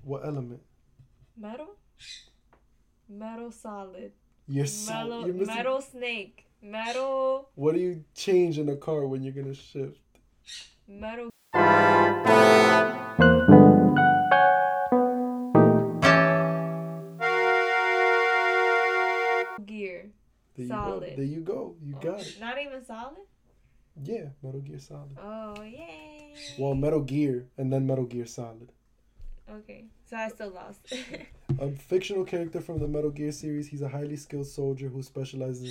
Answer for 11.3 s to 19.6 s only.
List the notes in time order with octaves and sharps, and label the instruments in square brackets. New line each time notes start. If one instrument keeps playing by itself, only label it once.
[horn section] G#2 E3 G3 F4 A5 B5
A2 C3 F3 A3 B3
[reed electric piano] E2 A#3 C5 F#6
G2 D3 F3 G#3 B3
F#5 F#6
C#5 F#5 G#5 G6
B3
A#2 E3 A3 D#4 G4
[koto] E3 C#4 G4 A5
[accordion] F#4 A#4 F5